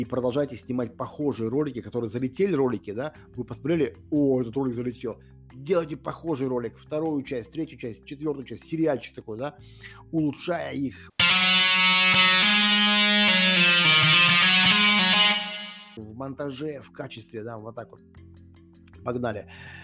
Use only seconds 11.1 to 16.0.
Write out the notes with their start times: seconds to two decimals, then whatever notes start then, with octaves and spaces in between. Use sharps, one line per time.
11.20 F3
11.29 F#3
12.14 F#3
12.42 G#3
13.28 F#3
13.56 F3
13.85 D#3
14.03 D#3
14.13 F3
14.30 F3
14.42 F#3
14.66 F#3
14.71 G#3
14.99 F#3
15.13 G#3